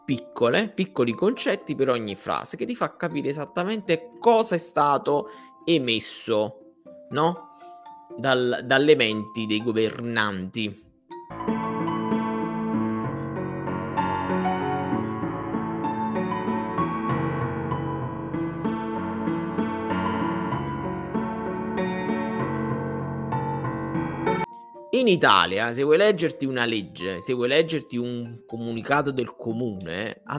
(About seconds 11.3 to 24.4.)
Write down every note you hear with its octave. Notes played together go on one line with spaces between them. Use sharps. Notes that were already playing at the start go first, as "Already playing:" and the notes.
Already playing: A1
B5
A3
C#6
E3
B5
A3
E3
A2
F#1
F#3
F#2
F#2 A5
F#3
F#5
C#3
A2
A1
A3
A2 A5
F#3
B5
A3
E2 C#6
F#1
F#1
F#1 B5
F#1
E3
A3
F#2
E3
A3
F#2
B5
E3
C#2 B5
F#3
A3
F#3
F#3
A3
F#1
F#1
F#1
F#1 A5
F#1
E2
F#3 A4